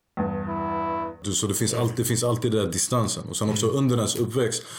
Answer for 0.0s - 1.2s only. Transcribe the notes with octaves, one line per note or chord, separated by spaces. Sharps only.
E2 G2
E4